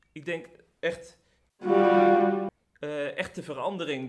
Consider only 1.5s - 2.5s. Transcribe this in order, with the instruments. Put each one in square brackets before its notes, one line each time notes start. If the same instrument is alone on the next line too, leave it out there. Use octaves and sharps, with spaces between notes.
[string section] G3 [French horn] F4 [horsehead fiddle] F#4